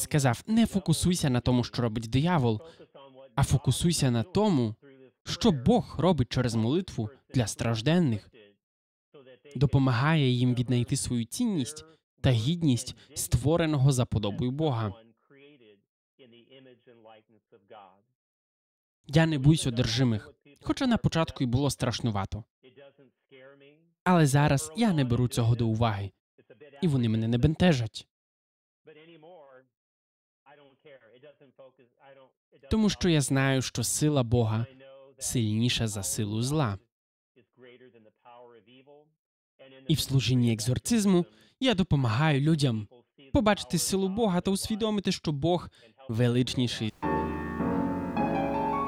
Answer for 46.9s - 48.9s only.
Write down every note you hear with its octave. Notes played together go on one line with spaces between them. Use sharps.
D#2 D3 F3 A#3 A5
F#1 F2 C#3 F3 A#3
C#2 C#3 E3 G#3 C#4 G#5
G5
A5
C#6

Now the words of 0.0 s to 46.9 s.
сказав: не фокусуйся на тому, що робить диявол, а фокусуйся на тому, що Бог робить через молитву для стражденних, допомагає їм віднайти свою цінність та гідність створеного за подобою Бога. Я не боюсь одержимих, хоча на початку й було страшнувато. Але зараз я не беру цього до уваги, і вони мене не бентежать. Тому що я знаю, що сила Бога сильніша за силу зла. І в служінні екзорцизму я допомагаю людям побачити силу Бога та усвідомити, що Бог величніший